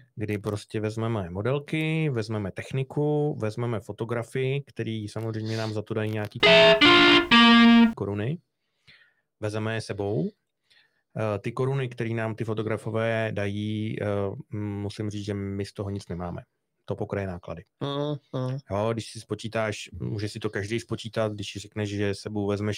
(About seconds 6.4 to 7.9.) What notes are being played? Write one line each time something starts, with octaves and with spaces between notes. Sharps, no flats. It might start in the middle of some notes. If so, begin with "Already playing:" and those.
G#4 E5
D4 F4
A#3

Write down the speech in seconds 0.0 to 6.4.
kdy prostě vezmeme modelky, vezmeme techniku, vezmeme fotografii, který samozřejmě nám za to dají nějaký